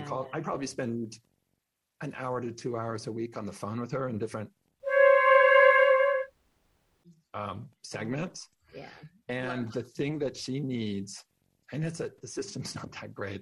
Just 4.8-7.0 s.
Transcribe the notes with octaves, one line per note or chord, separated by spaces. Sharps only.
C5 C#5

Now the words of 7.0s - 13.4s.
um, segments. Yeah. And the thing that she needs, and it's a, the system's not that great.